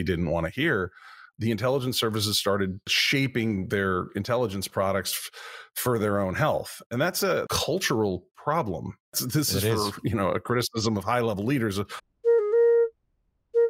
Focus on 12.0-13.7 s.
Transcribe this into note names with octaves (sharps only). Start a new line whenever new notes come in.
A#4
G#4
A#4
A#4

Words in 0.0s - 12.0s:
didn't want to hear the intelligence services started shaping their intelligence products f- for their own health. And that's a cultural problem. This is, is for, you know, a criticism of high level leaders